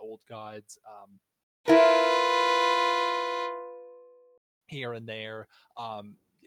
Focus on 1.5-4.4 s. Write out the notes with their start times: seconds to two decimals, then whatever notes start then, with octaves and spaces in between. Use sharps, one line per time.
1.68 E4 F4 A#4 B4